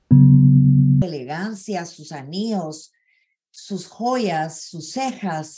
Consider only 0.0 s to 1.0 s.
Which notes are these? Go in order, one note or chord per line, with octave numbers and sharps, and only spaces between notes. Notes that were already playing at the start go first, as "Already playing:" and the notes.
C#3 F#3 B3